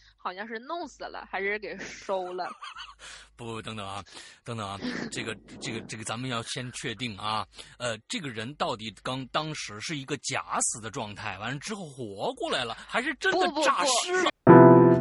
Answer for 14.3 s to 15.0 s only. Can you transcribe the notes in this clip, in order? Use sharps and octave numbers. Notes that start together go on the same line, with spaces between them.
C3 F3 B3 E4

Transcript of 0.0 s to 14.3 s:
好像是弄死了，还是给收了？不不，等等啊，等等啊，这个这个这个，咱们要先确定啊。呃，这个人到底刚当时是一个假死的状态，完了之后活过来了，还是真的诈尸了？